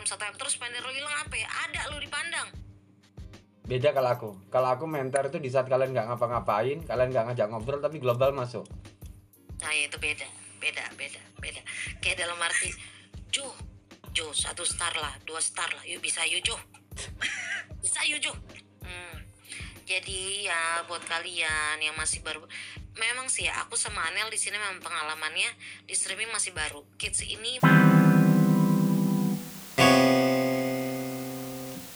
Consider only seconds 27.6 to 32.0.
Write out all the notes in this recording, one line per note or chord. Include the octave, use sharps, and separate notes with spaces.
D#3 E3 G3 B3 C4
C3 F3 B3 C#5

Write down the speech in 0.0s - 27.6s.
m satu m terus spender lu hilang apa ya? Ada lu dipandang. Beda kalau aku. Kalau aku mentor itu di saat kalian nggak ngapa-ngapain, kalian nggak ngajak ngobrol tapi global masuk. Nah itu beda, beda, beda, beda. Kayak dalam arti, Jo, Jo satu star lah, dua star lah, yuk bisa yuk Jo, bisa yuk Jo. Hmm. Jadi ya buat kalian yang masih baru, memang sih ya aku sama Anel di sini memang pengalamannya di streaming masih baru. Kids ini